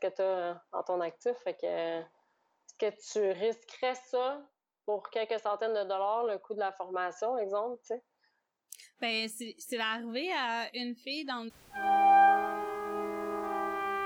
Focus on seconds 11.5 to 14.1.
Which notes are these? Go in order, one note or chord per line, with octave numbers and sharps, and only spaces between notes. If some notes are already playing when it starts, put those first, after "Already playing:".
G#3 E4 G4 G5
G#4
G#3 E4 G4
G4